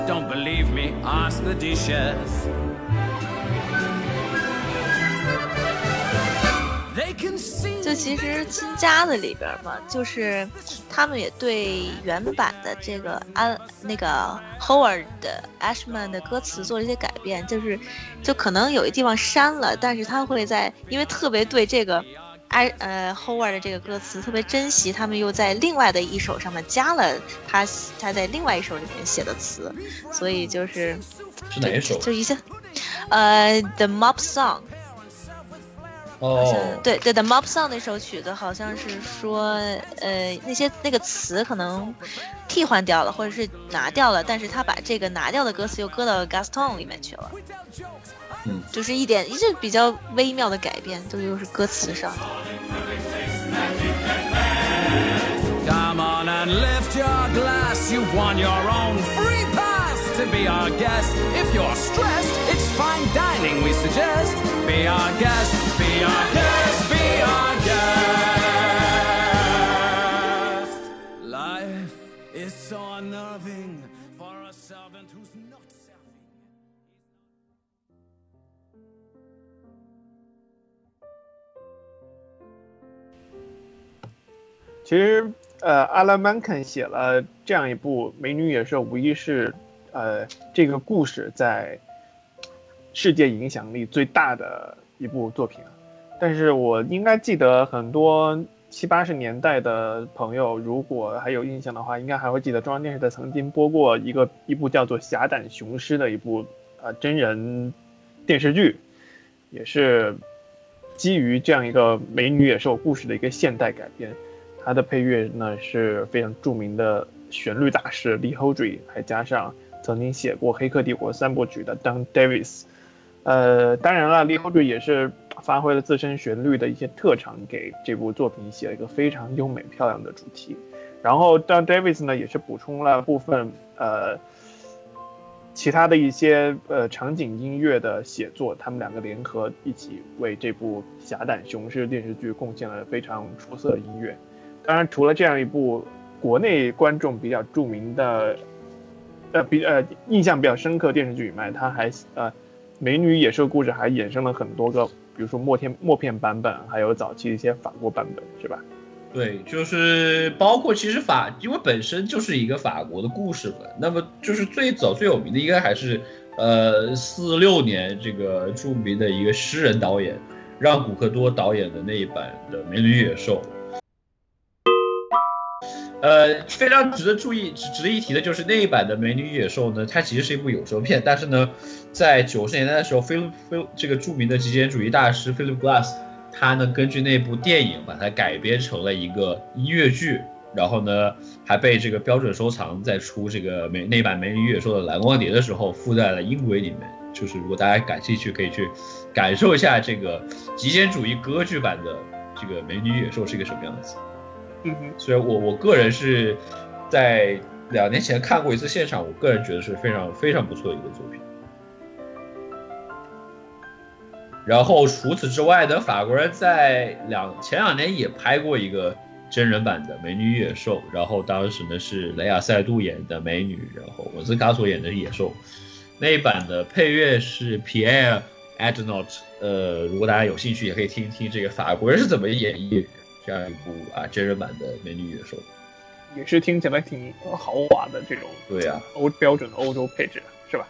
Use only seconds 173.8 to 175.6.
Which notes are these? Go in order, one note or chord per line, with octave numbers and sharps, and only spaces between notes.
F#4 A#4 C6 D#6 E7 G7
F5 B5 D6 E6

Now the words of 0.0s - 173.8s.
Don't believe me, ask the dishes. 就其实新家的里边嘛，就是 他们也对原版的这个安那个 Howard 的 Ashman 的歌词做了一些改变，就是 就可能有一地方删了，但是他会在因为特别对这个。埃呃，Howard 的这个歌词特别珍惜，他们又在另外的一首上面加了他 他在另外一首里面写的词，所以就是是哪一首？就一些 呃，The Mob Song，好像哦，对对，《The Mob Song》那首曲子好像是说，呃，那些那个词可能 替换掉了，或者是拿掉了，但是他把这个拿掉的歌词又搁到 Gaston 里面去了，嗯，就是一点，这比较微妙的改变，都又是歌词上的。Come on and lift your glass. You won your own free pass to be our guest. If you're stressed, it's fine dining we suggest. Be our guest, be our guest, be our guest. Life is so unnerving for a servant who's not serving. 其实，呃，阿拉曼肯写了这样一部《美女野兽》，无疑是，呃，这个故事在世界影响力最大的一部作品啊。但是我应该记得很多七八十年代的朋友，如果还有印象的话，应该还会记得中央电视台曾经播过一个一部叫做《侠胆雄狮》的一部呃真人电视剧，也是基于这样一个美女野兽故事的一个现代改编。它的配乐呢是非常著名的旋律大师 Lee h o d r y 还加上 曾经写过《黑客帝国》三部曲的 Don Davis。呃，当然了 leodo 也是 发挥了自身旋律的一些特长，给这部作品写了一个非常优美漂亮的主题。然后 Don Davis 呢也是补充了部分呃 其他的一些呃场景音乐的写作，他们两个联合一起为这部《侠胆雄狮》电视剧贡献了非常出色的音乐。当然，除了这样一部国内观众比较著名的，呃，比呃印象比较深刻电视剧以外，他还呃美女野兽故事还衍生了很多个，比如说默片默片版本，还有早期一些法国版本，是吧？对，就是包括其实法，因为本身就是一个法国的故事嘛。那么就是最早最有名的应该还是呃四六年这个著名的一个诗人导演让古克多导演的那一版的《美女野兽》。